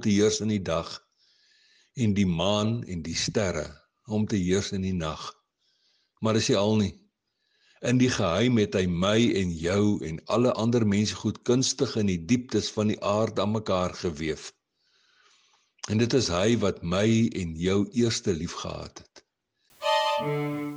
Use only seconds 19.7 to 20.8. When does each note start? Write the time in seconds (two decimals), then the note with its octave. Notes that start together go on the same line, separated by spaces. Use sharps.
19.83 D5 D#5 A5 C6
20.22 D3